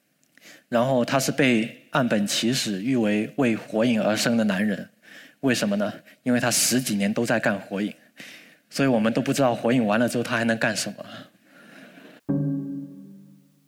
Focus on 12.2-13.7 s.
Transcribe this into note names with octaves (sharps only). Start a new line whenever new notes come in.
D3 G3 C#4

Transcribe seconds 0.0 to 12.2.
然后他是被岸本齐史誉为为火影而生的男人，为什么呢？因为他十几年都在干火影，所以我们都不知道火影完了之后他还能干什么。